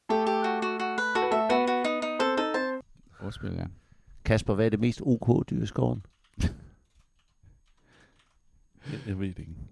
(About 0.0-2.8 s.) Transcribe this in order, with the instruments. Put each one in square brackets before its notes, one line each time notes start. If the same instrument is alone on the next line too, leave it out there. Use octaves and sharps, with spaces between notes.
[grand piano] A3 A4 [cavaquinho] G4
[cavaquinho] G4
F#4
F#4
F#4
B4
[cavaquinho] F#4 [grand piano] A4
[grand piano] B4
[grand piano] A3 A4 [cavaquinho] E5
[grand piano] B3 B4 [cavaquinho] F#4
[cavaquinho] F#4
D#4
D#4
[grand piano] C4 C5 [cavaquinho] A4
[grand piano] D#4 D#5 [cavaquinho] A4
[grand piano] C4 C5 [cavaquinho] A5